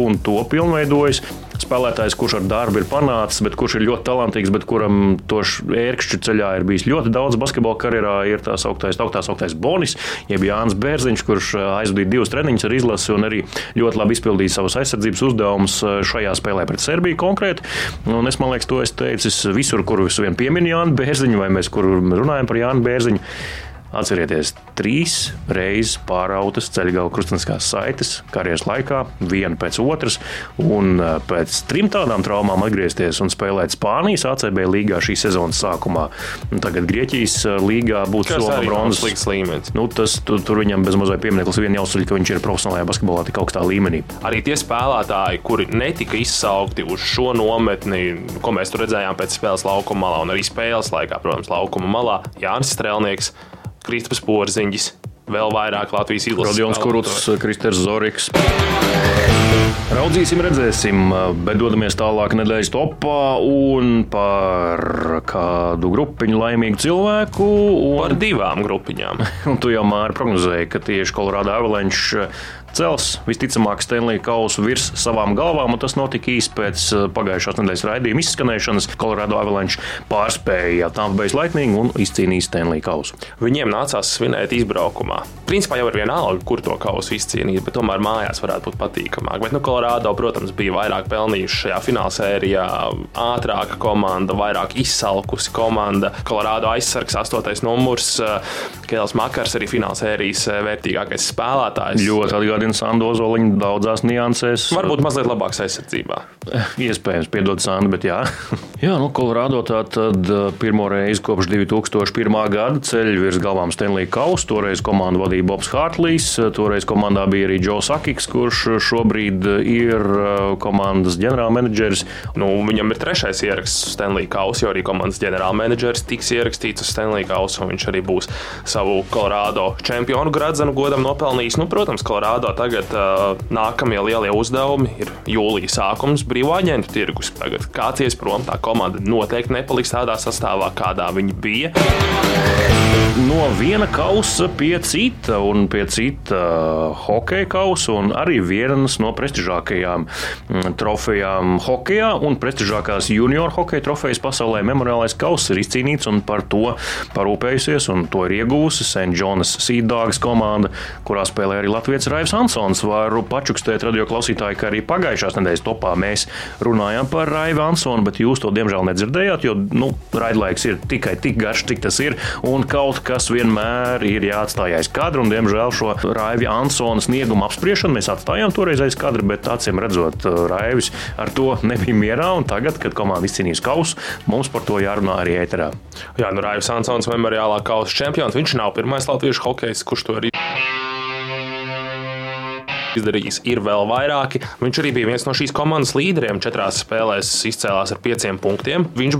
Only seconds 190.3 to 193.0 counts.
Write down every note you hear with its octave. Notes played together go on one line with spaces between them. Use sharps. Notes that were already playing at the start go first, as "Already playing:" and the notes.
E3 F#3
C3
C#3 G4